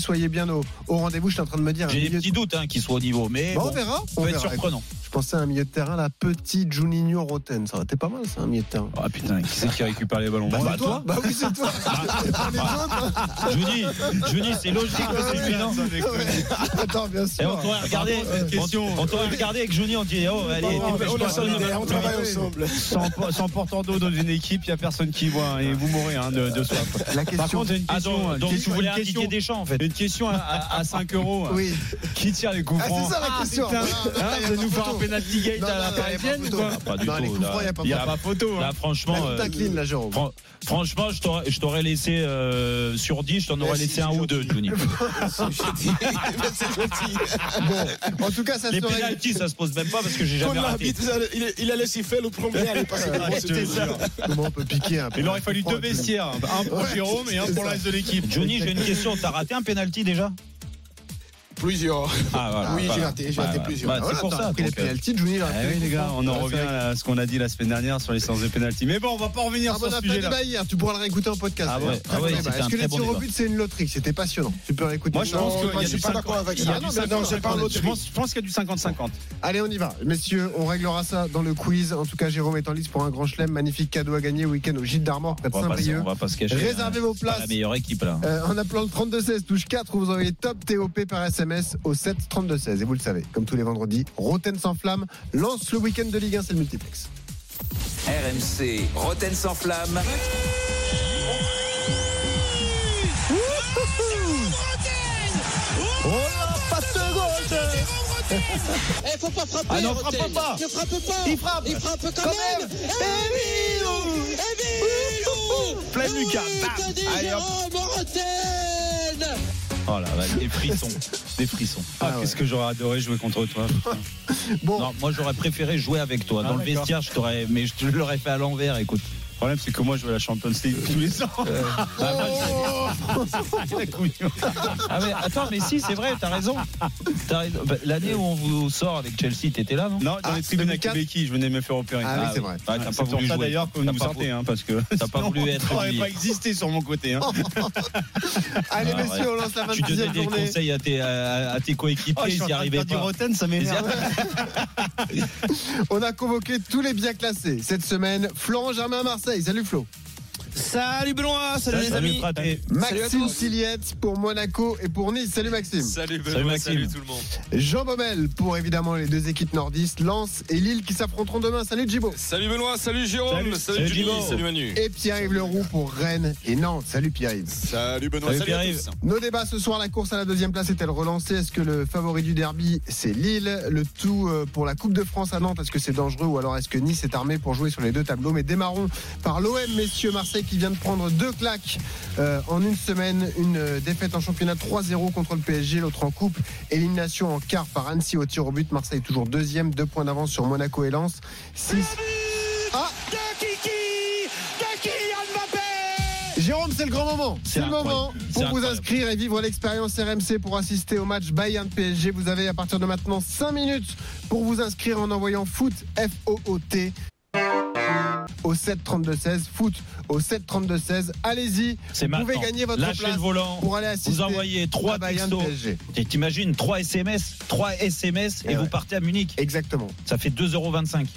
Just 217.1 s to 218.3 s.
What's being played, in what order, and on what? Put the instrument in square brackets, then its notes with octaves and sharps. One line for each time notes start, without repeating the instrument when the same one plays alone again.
[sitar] G3 [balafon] E5
[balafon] D4 B4 A#5
[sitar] A#2
[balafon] E3 E4 A5